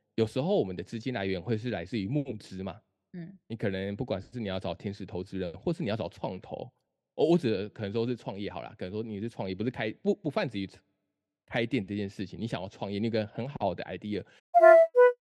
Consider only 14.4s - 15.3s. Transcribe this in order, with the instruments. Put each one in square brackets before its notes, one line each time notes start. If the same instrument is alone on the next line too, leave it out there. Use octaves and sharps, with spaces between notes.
[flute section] F5
F4 E5
B4